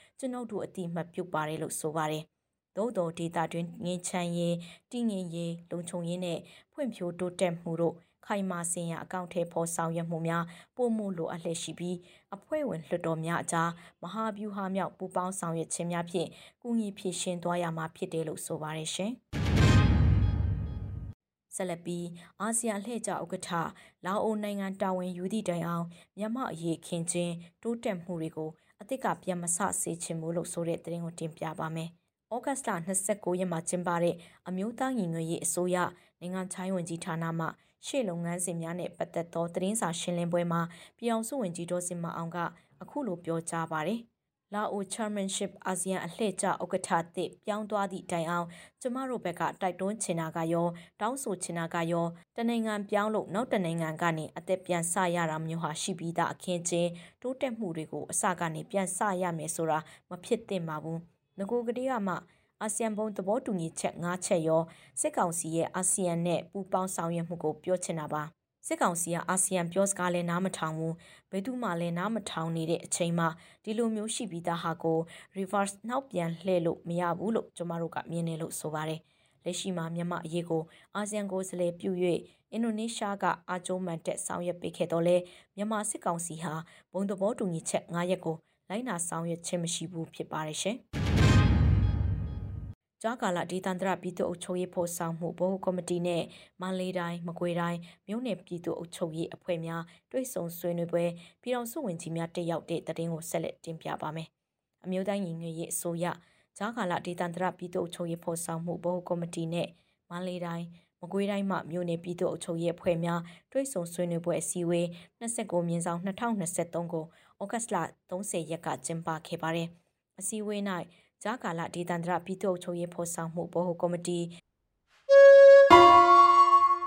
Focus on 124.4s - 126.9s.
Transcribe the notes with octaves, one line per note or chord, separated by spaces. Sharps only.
C#5
F4 B5 C#6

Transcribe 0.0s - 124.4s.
ကျွန်ုပ်တို့အတိအမှတ်ပြုပါတယ်လို့ဆိုပါတယ်။သို့တော်ဒေတာတွင်ငင်းချမ်းရေးတည်ငြိမ်ရေးလုံခြုံရေးနဲ့ဖွံ့ဖြိုးတိုးတက်မှုတို့ခိုင်မာစင်ရအကောင့်ထဲပေါ်ဆောင်ရွက်မှုများပုံမှုလိုအပ်လျက်ရှိပြီးအဖွဲ့ဝင်လွှတ်တော်များအကြားမဟာဗျူဟာမြောက်ပူးပေါင်းဆောင်ရွက်ခြင်းများဖြင့်ကုညီဖြည့်ရှင်းသွားရမှာဖြစ်တယ်လို့ဆိုပါတယ်ရှင်။ဆက်လက်ပြီးအာဆီယံလှည့်ကျဥက္ကဋ္ဌလာအိုနိုင်ငံတာဝန်ယူသည့်တိုင်အောင်မြန်မာအရေးခင်ချင်းတိုးတက်မှုတွေကိုအသစ်ကပြန်မဆစေချင်ဘူးလို့ဆိုတဲ့သတင်းကိုတင်ပြပါမယ်။ဩဂတ်စ်လ 29ရက်မှာကျင်းပတဲ့ အမျိုးသားညီညွတ်ရေးအစိုးရနိုင်ငံခြားရေးဝန်ကြီးဌာနမှရှေ့လုပ်ငန်းစဉ်များနဲ့ပတ်သက်သောသတင်းစာရှင်းလင်းပွဲမှာပြည်အောင်စုဝန်ကြီးဒေါ်စင်မအောင်ကအခုလိုပြောကြားပါတယ်။ လာအို Chairmanship အာဆီယံအလှည့်ကျဥက္ကဋ္ဌသစ်ပြောင်းသွားသည့်တိုင်အောင် ကျမတို့ဘက်ကတိုက်တွန်းချင်တာကရောတောင်းဆိုချင်တာကရောတနိုင်ငံပြောင်းလို့နောက်တနိုင်ငံကနေအသက်ပြန်ဆရတာမျိုးဟာရှိပြီးသားအခင်းချင်းတိုးတက်မှုတွေကိုအစကနေပြန်ဆရမယ်ဆိုတာမဖြစ်သင့်ပါဘူး။ငကိုကလေးကမှအာဆီယံဘုံသဘောတူညီချက်၅ချက်ရောစစ်ကောင်စီရဲ့အာဆီယံနဲ့ပူးပေါင်းဆောင်ရွက်မှုကိုပြောချင်တာပါ။စစ်ကောင်စီကအာဆီယံပြောစကားလည်းနားမထောင်ဘူးဘယ်သူမှလည်းနားမထောင်နေတဲ့အချိန်မှာဒီလိုမျိုးရှိပြီးသားဟာကို reverse နောက်ပြန်လှည့်လို့မရဘူးလို့ကျမတို့ကမြင်နေလို့ဆိုပါတယ် လက်ရှိမှာမြန်မာအရေးကိုအာဆီယံကိုစလဲပြု၍အင်ဒိုနီးရှားကအာကျိုးမှန်တက်ဆောင်ရွက်ပေးခဲ့တော့လဲမြန်မာစစ်ကောင်စီဟာ ဘုံသဘောတူညီချက်9ရက်ကို လိုက်နာဆောင်ရွက်ခြင်းမရှိဘူးဖြစ်ပါတယ်ရှင်။ကြားကာလဒေသန္တရပြည်သူ့အုပ်ချုပ်ရေးဖော်ဆောင်မှုဘိုးကော်မတီနဲ့မန္တလေးတိုင်းမကွေးတိုင်းမြို့နယ်ပြည်သူ့အုပ်ချုပ်ရေးအဖွဲ့များတွဲဆုံဆွေးနွေးပွဲပြည်တော်စုဝင်ကြီးများတက်ရောက်တဲ့တည်င်းကိုဆက်လက်တင်ပြပါမယ်။အမျိုးသားညီညွတ်ရေးအစိုးရကြားကာလဒေသန္တရပြည်သူ့အုပ်ချုပ်ရေးဖော်ဆောင်မှုဘိုးကော်မတီနဲ့မန္တလေးတိုင်းမကွေးတိုင်းမှမြို့နယ်ပြည်သူ့အုပ်ချုပ်ရေးအဖွဲ့များတွဲဆုံဆွေးနွေးပွဲအစည်းအဝေး 29မြင်းဆောင်2023ကို ဩဂတ်လ 30ရက်ကကျင်းပခဲ့ပါတယ်။ အစည်းအဝေး၌ဂျာကာလာဒေသန္တရပြည်သူ့ချုပ်ရေးဖော်ဆောင်မှုဗဟိုကော်မတီ